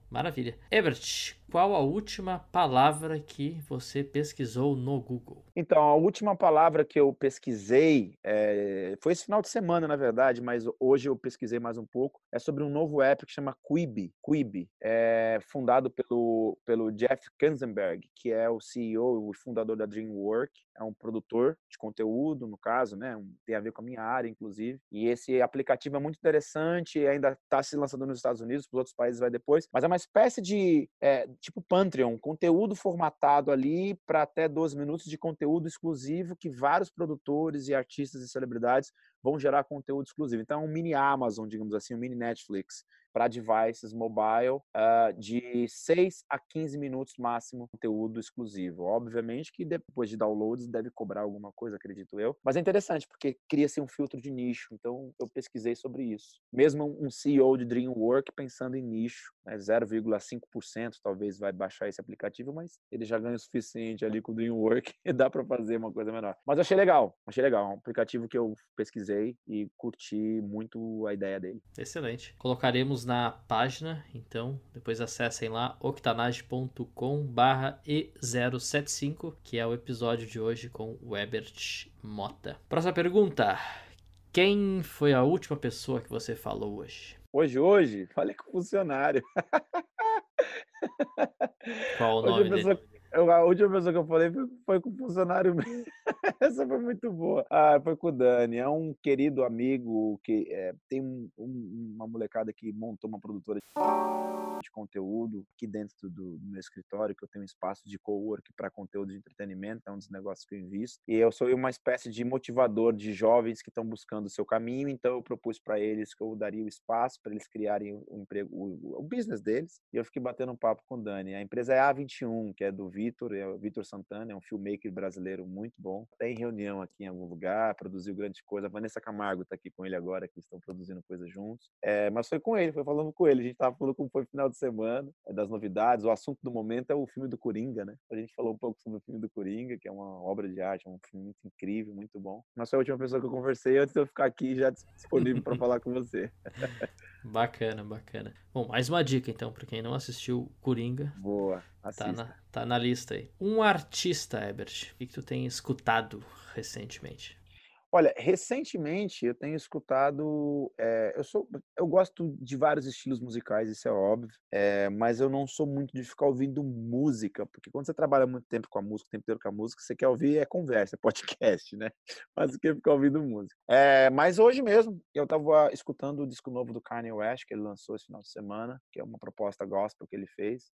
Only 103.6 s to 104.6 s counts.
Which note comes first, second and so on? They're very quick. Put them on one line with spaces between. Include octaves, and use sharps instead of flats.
D4 F#3 A3 G4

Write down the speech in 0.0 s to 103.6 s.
Maravilha. Ebert, qual a última palavra que você pesquisou no Google? Então, a última palavra que eu pesquisei é, foi esse final de semana, na verdade, mas hoje eu pesquisei mais um pouco. É sobre um novo app que chama Quibi. Quibi é fundado pelo, pelo Jeff Kanzenberg, que é o CEO e fundador da DreamWorks. É um produtor de conteúdo, no caso, né? Tem a ver com a minha área, inclusive. E esse aplicativo é muito interessante, ainda está se lançando nos Estados Unidos, para os outros países vai depois, mas é uma espécie de, é, tipo Patreon, conteúdo formatado ali para até 12 minutos de conteúdo exclusivo que vários produtores e artistas e celebridades vão gerar conteúdo exclusivo. Então, é um mini Amazon, digamos assim, um mini Netflix para devices mobile uh, de 6 a 15 minutos máximo conteúdo exclusivo. Obviamente que depois de downloads deve cobrar alguma coisa, acredito eu. Mas é interessante porque cria-se um filtro de nicho. Então eu pesquisei sobre isso. Mesmo um CEO de DreamWork pensando em nicho, né, 0,5% talvez vai baixar esse aplicativo, mas ele já ganha o suficiente ali com o DreamWork e dá para fazer uma coisa menor. Mas achei legal, achei legal. É um aplicativo que eu pesquisei e curti muito a ideia dele. Excelente. Colocaremos na página, então depois acessem lá octanage.com barra E075, que é o episódio de hoje com o Ebert Mota. Próxima pergunta. Quem foi a última pessoa que você falou hoje? Hoje, hoje? Falei com o funcionário. Qual o nome dele? Eu, a última pessoa que eu falei foi, foi com o funcionário mesmo. Essa foi muito boa. Ah, foi com o Dani. É um querido amigo que é, tem um, um, uma molecada que montou uma produtora